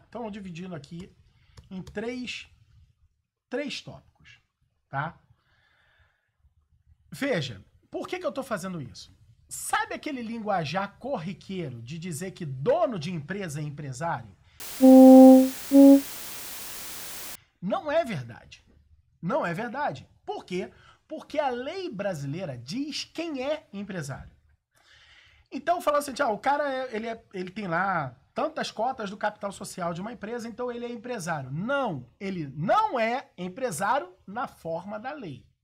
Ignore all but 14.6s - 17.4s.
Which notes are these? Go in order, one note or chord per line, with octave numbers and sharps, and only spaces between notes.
C4
C#4